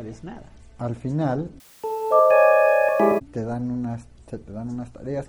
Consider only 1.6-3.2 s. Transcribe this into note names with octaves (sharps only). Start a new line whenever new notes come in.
A4
C5 D#5 D6
C#5 D5 G#5
G#3 E4 G4 G#4 E5 G#5